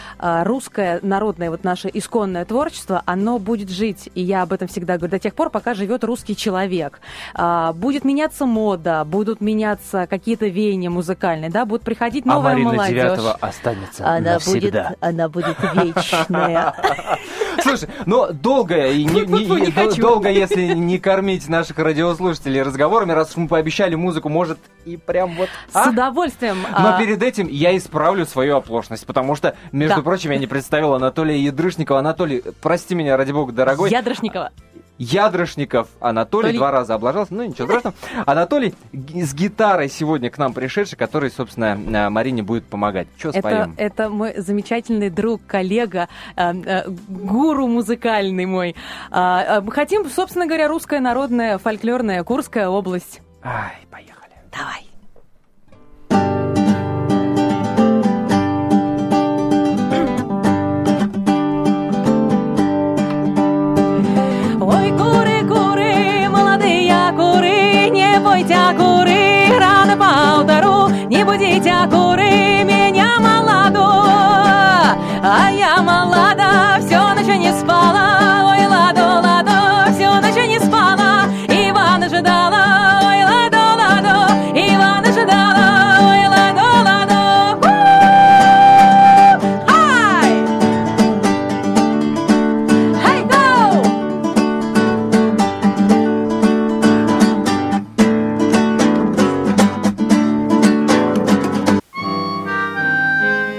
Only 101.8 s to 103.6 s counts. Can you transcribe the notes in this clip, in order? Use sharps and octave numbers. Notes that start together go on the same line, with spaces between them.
G2 E3 F3 C#6
G4 A#4
D#3 C4 G5
G#3 C5